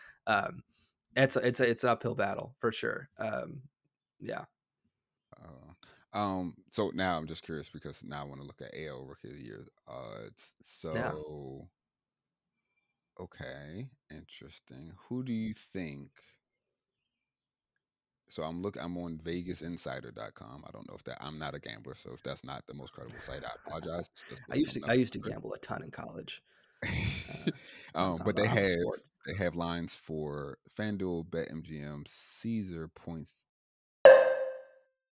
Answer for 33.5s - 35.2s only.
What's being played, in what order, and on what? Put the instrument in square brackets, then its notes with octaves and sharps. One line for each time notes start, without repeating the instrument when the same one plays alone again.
[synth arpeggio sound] C5